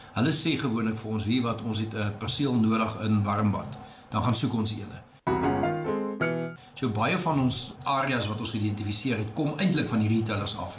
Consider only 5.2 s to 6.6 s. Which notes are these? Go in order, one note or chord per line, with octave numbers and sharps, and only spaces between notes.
E1 C2 F#4 B5
G1 G#3 C#4 F4 F#5
D#3 F4 F5
G#3 C4 A4
B2 E3 F6 C#7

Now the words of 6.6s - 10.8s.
So baie van ons areas wat ons geïdentifiseer het, kom eintlik van die retailers af.